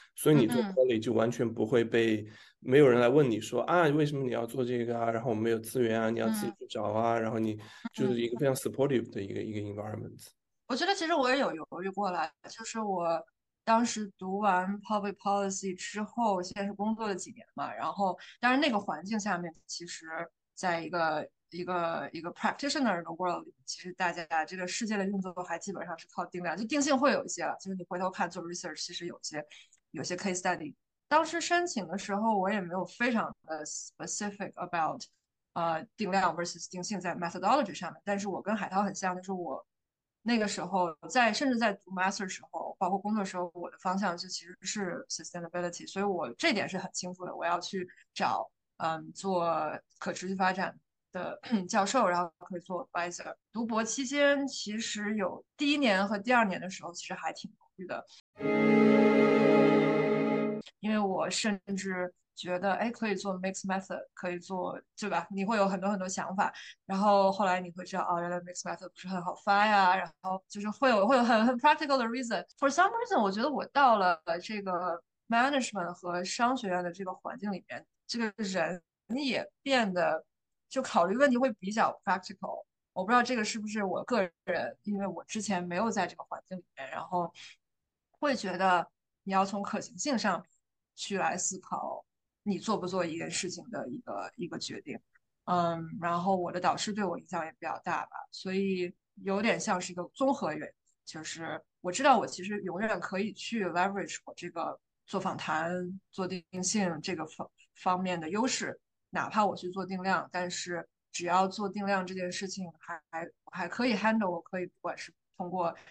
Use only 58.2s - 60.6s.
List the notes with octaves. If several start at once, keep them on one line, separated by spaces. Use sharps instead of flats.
D#3 A3 C#4 G#4 A4 D#5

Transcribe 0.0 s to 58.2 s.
所以你做 quality 就完全不会被 没有人来问你说啊为什么你要做这个啊，然后我们没有资源啊，你要自己去找啊，然后你 就是一个非常 supportive 的一个一个 environment。我觉得其实我也有犹豫过了，就是我。当时读完 public policy 之后，现在是工作了几年嘛，然后当然那个环境下面，其实 在一个一个一个 practitioner 的 world 里，其实大家这个世界的运作还基本上是靠定量，就定性会有一些了。就是你回头看做 research，其实有些 有些 case study。当时申请的时候，我也没有非常的 specific about 呃定量 versus 定性在 methodology 上面，但是我跟海涛很像，就是我。那个时候在甚至在读 master 时候，包括工作时候，我的方向就其实是 sustainability，所以我这点是很清楚的。我要去找嗯做可持续发展 的 教授，然后可以做 advisor。读博期间，其实有第一年和第二年的时候，其实还挺犹豫的，